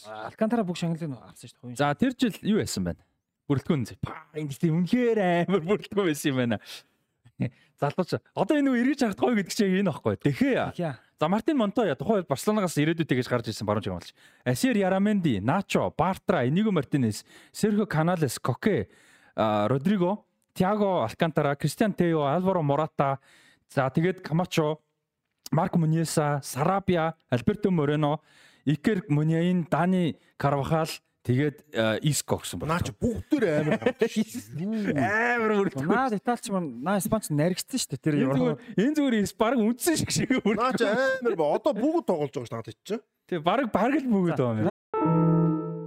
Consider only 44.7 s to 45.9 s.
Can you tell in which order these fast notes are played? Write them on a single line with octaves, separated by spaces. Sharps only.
A4 F4 D#4 E3